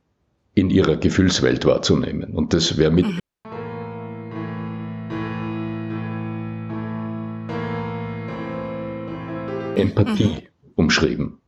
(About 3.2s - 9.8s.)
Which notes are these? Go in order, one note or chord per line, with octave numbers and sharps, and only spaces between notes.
A3
A2 E3 A#3
A2 E3
A2 E3
A2 E3
A2 E3 A3
A2 E3 A#3
A2 E3 C4
A2 E3 C4
E4
G4
G4